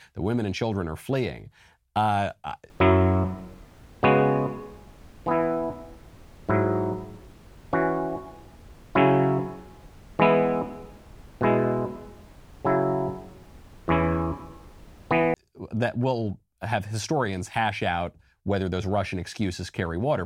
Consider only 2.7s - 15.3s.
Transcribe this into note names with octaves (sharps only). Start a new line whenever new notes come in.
F#2 F#3 E4
C#3 G#3 B3 F#4
E3 B3 E4
G#2 F#3 E4
E3 C#4 F#4
C#3 F#3 C#4 E4
E3 G#3 B3 E4
B2 G#3 E4
C#3 F#3 E4
E2 E3 C#4 E4
E3 B3